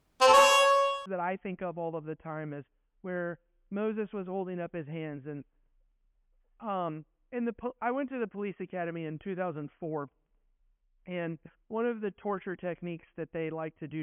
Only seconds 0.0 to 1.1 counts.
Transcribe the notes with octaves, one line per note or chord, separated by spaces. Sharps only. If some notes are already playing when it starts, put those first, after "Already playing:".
C4
A4
C#5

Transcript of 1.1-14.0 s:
that I think of all of the time is where Moses was holding up his hands and um in the I went to the police academy in 2004 and one of the torture techniques that they liked to do